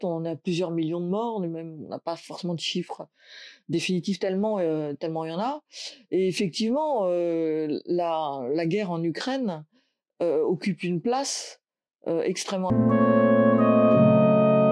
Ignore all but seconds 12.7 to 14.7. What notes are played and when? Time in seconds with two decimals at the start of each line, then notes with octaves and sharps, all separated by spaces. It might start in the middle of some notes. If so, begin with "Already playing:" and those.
Already playing: A#2 A3 C4
12.90 C#5
13.58 D#5
13.93 C#3 F#3 A3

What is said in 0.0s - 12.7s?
On en a plusieurs millions de morts, on n'a pas forcément de chiffres définitifs tellement tellement il y en a. Et effectivement, la, la guerre en Ukraine occupe une place extrêmement